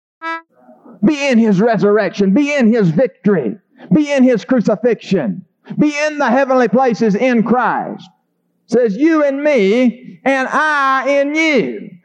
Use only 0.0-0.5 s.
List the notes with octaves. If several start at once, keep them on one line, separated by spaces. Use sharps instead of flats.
E4